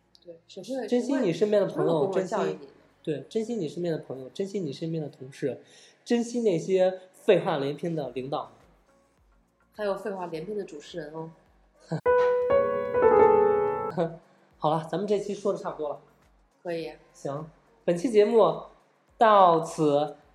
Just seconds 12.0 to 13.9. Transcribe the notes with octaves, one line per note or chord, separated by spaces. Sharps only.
B4
C#5
B4
A4
G#4
A4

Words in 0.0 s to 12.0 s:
对，谁会珍惜你身边的朋友，珍惜你？对，珍惜你身边的朋友，珍惜你身边的同事，珍惜那些废话连篇的领导。还有废话连篇的主持人哦，